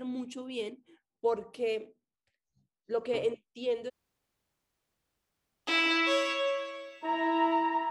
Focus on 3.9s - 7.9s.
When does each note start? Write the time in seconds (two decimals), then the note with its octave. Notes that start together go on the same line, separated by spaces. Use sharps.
5.67 E4
6.06 C#5
7.04 E4 A#5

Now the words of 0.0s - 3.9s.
mucho bien porque lo que entiendo